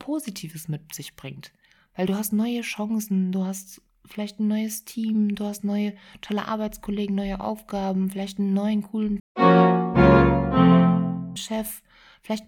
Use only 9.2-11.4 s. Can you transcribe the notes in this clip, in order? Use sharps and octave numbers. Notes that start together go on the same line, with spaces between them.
F3 A#3 C#4 F#4
C#2 C#3 F#3 A#3 F4
C3 F3 A3 C4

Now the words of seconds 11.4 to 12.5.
Chef, vielleicht